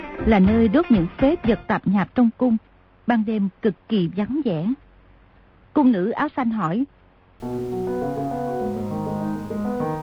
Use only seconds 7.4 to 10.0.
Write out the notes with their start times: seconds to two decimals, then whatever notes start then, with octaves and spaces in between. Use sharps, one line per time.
7.42 B2
7.58 B2
7.72 F#3
7.87 B3
8.02 C#3
8.17 C#3
8.31 B3
8.47 F#4
8.61 G#2
8.76 G#2
8.90 D#3
9.06 G#3
9.21 D#4
9.35 G#2
9.50 G#3
9.65 B3
9.80 D#3